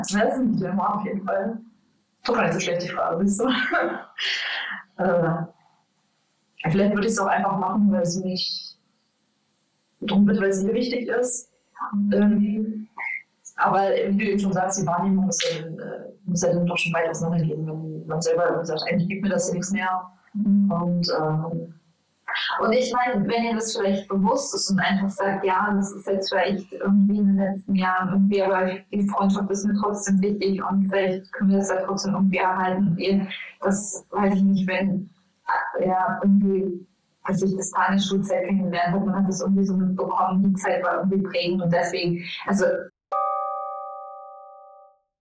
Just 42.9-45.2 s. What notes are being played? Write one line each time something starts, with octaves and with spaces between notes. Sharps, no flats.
C#5 D5 G5 D6 D#6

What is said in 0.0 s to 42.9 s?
Das ist ein Dilemma auf jeden Fall. Doch gar nicht so schlecht die Frage, bist du? äh, vielleicht würde ich es auch einfach machen, weil sie nicht drum wird, weil es mir wichtig ist. Ähm, aber wie du eben schon sagst, die Wahrnehmung muss ja, äh, muss ja dann doch schon weit auseinandergehen, wenn man selber sagt, eigentlich gibt mir das hier nichts mehr. Mhm. Und, ähm, und ich meine, wenn ihr das vielleicht bewusst ist und einfach sagt, ja, das ist jetzt vielleicht irgendwie in den letzten Jahren irgendwie, aber die Freundschaft ist mir trotzdem wichtig und vielleicht können wir das ja trotzdem irgendwie erhalten. Und ihr, das weiß ich nicht, wenn ja, irgendwie als ich das Paar in der Schulzeit kennengelernt habe, man hat das irgendwie so mitbekommen, die Zeit war irgendwie prägend und deswegen, also